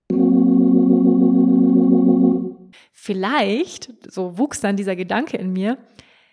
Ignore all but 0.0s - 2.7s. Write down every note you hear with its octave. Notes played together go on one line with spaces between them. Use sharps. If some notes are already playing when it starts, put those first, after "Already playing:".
F#3 A#3 C4 F#4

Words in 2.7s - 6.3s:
vielleicht so wuchs dann dieser Gedanke in mir